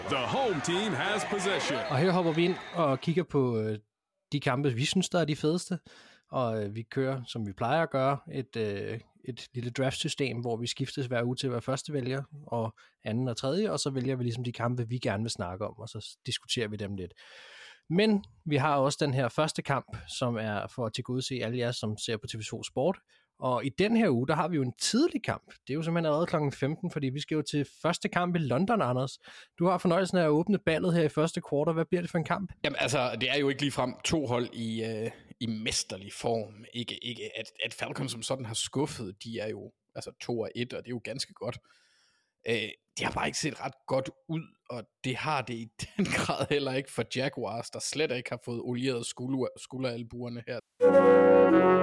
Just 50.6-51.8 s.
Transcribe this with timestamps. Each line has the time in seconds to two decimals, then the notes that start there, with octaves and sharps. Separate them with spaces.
50.81 G#2 F#3 C#4 B4
50.92 C#5
51.04 B4
51.49 F#2 C#3 F#3 E4
51.61 F#4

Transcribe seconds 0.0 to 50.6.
The home team has possession. Og her hopper vi ind og kigger på øh, de kampe, vi synes, der er de fedeste. Og øh, vi kører, som vi plejer at gøre, et, øh, et lille draftsystem, hvor vi skiftes hver uge til at være første vælger, og anden og tredje, og så vælger vi ligesom de kampe, vi gerne vil snakke om, og så diskuterer vi dem lidt. Men vi har også den her første kamp, som er for at tilgodese alle jer, som ser på TV2 Sport. Og i den her uge, der har vi jo en tidlig kamp. Det er jo simpelthen allerede kl. 15, fordi vi skal jo til første kamp i London, Anders. Du har fornøjelsen af at åbne ballet her i første kvartal. Hvad bliver det for en kamp? Jamen altså, det er jo ikke ligefrem to hold i, øh, i mesterlig form. Ikke, ikke at, at Falcon som sådan har skuffet, de er jo altså 2 og 1, og det er jo ganske godt. Øh, de har bare ikke set ret godt ud, og det har det i den grad heller ikke for Jaguars, der slet ikke har fået olieret skulder, skulderalbuerne her